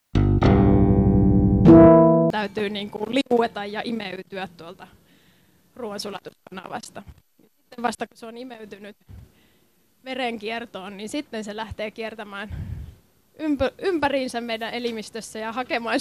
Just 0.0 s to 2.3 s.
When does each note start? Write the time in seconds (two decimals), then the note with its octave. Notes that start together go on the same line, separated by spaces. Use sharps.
0.15 G1
0.42 D1 B1 G2
1.65 E3 A#3 E4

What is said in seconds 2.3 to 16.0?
täytyy niin kuin liueta ja imeytyä tuolta ruoansulatuskanavasta. sitten vasta kun se on imeytynyt verenkiertoon, niin sitten se lähtee kiertämään ympä, ympäriinsä meidän elimistössä ja hakemaan